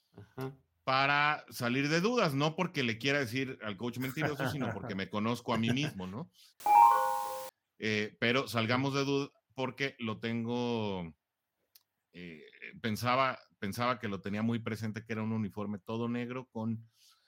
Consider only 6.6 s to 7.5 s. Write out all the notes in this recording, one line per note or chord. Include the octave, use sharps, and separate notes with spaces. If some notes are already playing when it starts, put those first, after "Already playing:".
G#5
A#5
C6
C5 C#6
C5